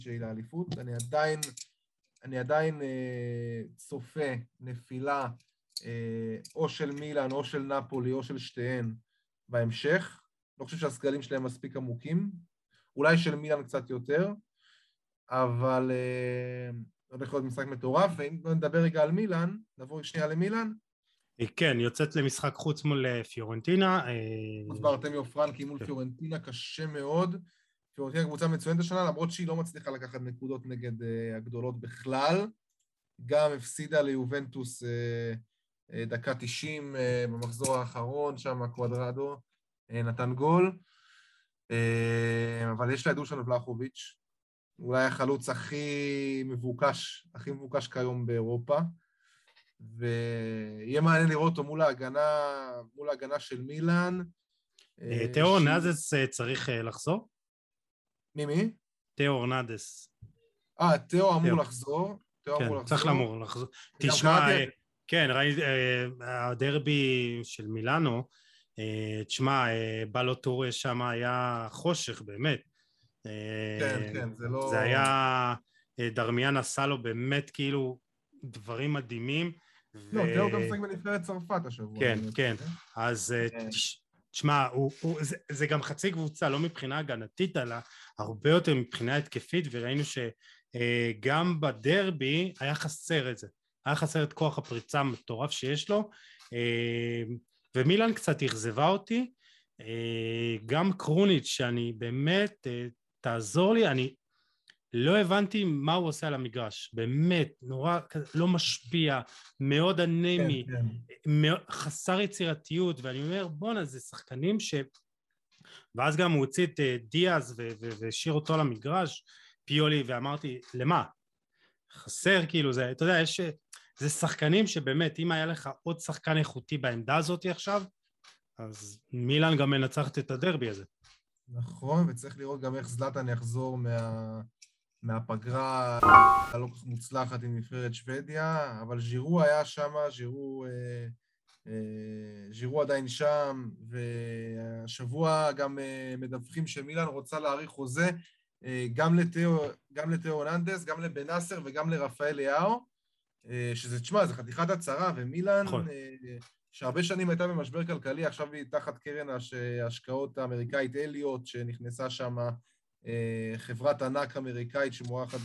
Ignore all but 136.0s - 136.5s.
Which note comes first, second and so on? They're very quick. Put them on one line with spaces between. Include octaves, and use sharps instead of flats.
D#6 C6 F6 G5 C#6